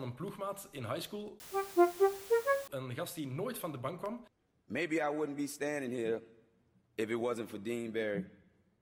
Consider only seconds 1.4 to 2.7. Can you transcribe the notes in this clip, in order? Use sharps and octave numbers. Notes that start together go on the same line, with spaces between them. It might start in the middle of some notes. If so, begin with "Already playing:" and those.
G4
F4
G4
A#4
C#5